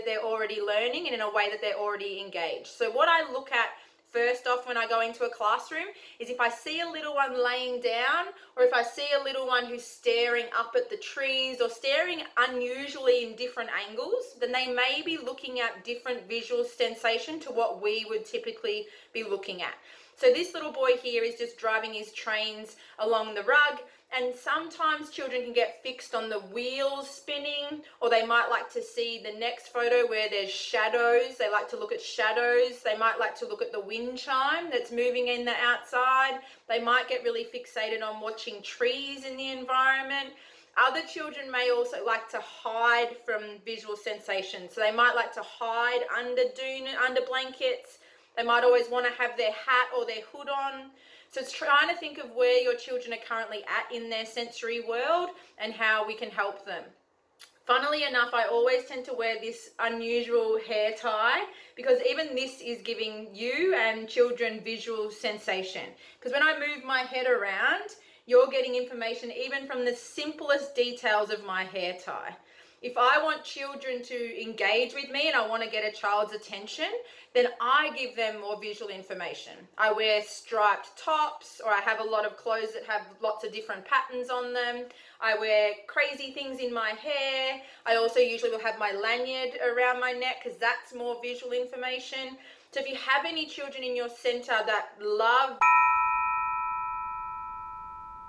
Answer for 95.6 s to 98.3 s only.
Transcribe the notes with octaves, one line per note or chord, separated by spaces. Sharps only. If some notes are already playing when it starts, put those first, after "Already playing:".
A5 B5 E6 A#6 D7 D#7